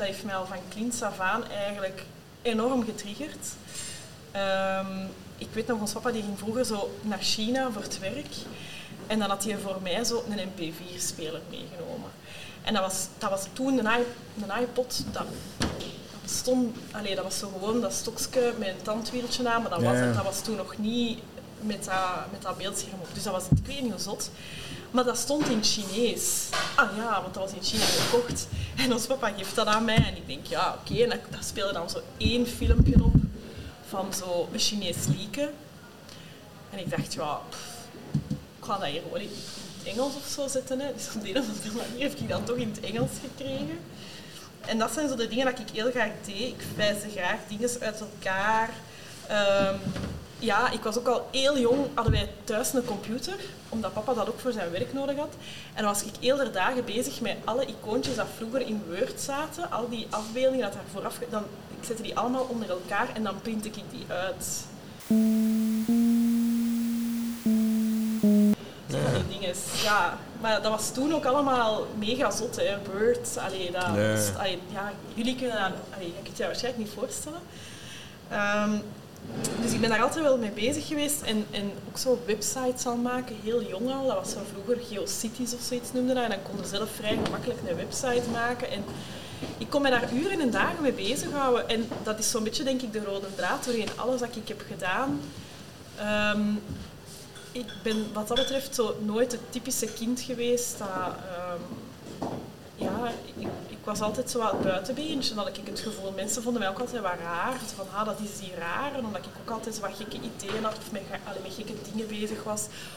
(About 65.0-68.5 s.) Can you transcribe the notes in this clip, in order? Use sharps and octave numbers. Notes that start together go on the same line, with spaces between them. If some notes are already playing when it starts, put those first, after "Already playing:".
A3
A#3
A3
G#3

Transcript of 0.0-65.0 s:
Dat heeft mij al van kleins af aan eigenlijk enorm getriggerd. Ehm, ik weet nog, ons papa die ging vroeger zo naar China voor het werk. En dan had hij voor mij zo een MP4-speler meegenomen. En dat was, dat was toen een, iPod, dat, dat bestond... Allee, dat was zo gewoon dat stokje met een tandwieltje aan, maar dat was, Ja, dat was toen nog niet met dat, met dat beeldscherm op. Dus dat was, ik weet niet hoe. Maar dat stond in Chinees. Ah ja, want dat was in China gekocht. En ons papa geeft dat aan mij. En ik denk, ja, oké. En dat, dat speelde dan zo één filmpje op van zo een Chinees lieken. En ik dacht, ja, pff, ik ga dat hier gewoon in het Engels of zo zetten. Hè. Dus op de een of andere manier heb ik dan toch in het Engels gekregen. En dat zijn zo de dingen dat ik heel graag deed. Ik wijze graag dingen uit elkaar. Ehm, ja, ik was ook al heel jong, hadden wij thuis een computer, omdat papa dat ook voor zijn werk nodig had. En dan was ik heel de dagen bezig met alle icoontjes dat vroeger in Word zaten, al die afbeeldingen dat daar vooraf... Dan, ik zette die allemaal onder elkaar en dan printte ik die uit.